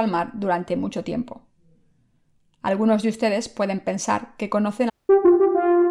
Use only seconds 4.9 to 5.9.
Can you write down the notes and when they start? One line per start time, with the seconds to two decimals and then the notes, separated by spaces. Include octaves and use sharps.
5.09 G4
5.24 F4
5.40 G4
5.55 F4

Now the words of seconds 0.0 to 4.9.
al mar durante mucho tiempo. Algunos de ustedes pueden pensar que conocen